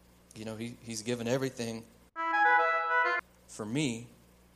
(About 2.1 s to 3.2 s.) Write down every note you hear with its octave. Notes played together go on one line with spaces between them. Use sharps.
E4
G#5
B4
E5
B4
F4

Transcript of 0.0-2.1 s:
you know, he, He's given everything